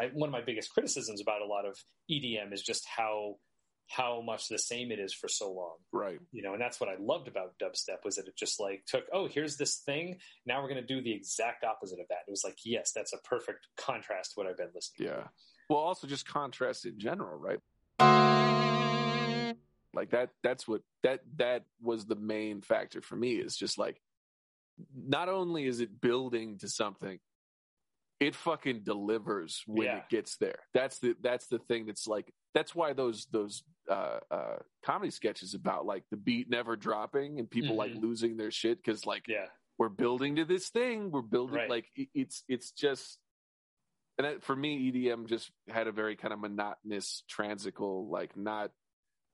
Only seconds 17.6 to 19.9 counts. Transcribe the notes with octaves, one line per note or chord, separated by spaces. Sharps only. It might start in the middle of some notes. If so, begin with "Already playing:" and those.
D2 A#3 E5 F#5 C6 D#6